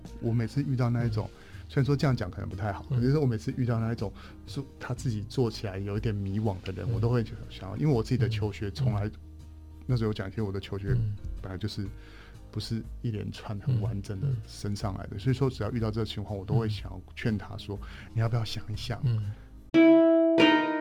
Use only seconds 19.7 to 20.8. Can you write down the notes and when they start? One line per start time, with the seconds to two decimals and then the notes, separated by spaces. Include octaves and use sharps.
19.74 E4
20.38 D#4 A#4 B4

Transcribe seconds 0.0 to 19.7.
我每次遇到那一种，虽然说这样讲可能不太好，可是我每次遇到那一种是他自己做起来有一点迷惘的人，我都会想要，因为我自己的求学从来那时候讲，其实我的求学本来就是。不是一连串很完整的升上来的，嗯、所以说只要遇到这个情况，我都会想要劝他说：“嗯、你要不要想一想，嗯、